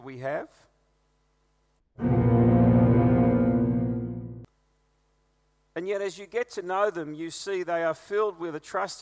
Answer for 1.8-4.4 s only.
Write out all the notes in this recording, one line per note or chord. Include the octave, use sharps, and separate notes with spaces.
A#1 E2 C3 F3 A#3 B3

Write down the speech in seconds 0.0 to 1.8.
we have.